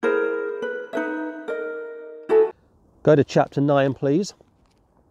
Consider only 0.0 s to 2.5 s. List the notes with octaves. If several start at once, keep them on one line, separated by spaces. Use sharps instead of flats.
E4 G#4 A#4 C5
B4
D#4 B4 E5
A#4 D#5
E4 F#4 A4 G#5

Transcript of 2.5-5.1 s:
Go to chapter 9, please.